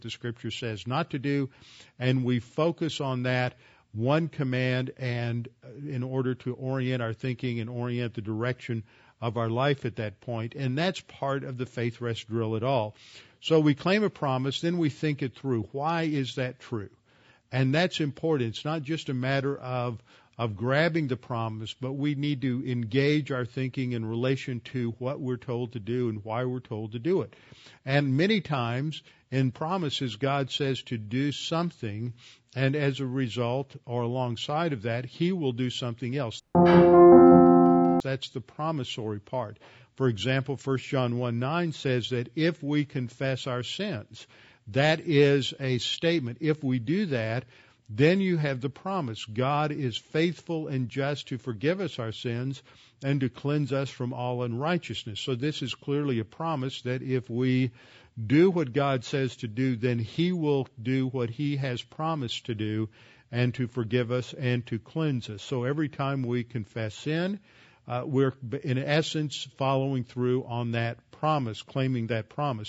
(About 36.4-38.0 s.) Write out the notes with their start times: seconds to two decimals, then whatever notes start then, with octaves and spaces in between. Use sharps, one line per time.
36.55 F3
36.74 F3
36.93 F4
37.12 C4
37.31 F3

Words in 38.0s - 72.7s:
That's the promissory part. For example, 1 John 1 9 says that if we confess our sins, that is a statement. If we do that, then you have the promise. God is faithful and just to forgive us our sins and to cleanse us from all unrighteousness. So this is clearly a promise that if we do what God says to do, then He will do what He has promised to do and to forgive us and to cleanse us. So every time we confess sin, uh, we're in essence following through on that promise, claiming that promise.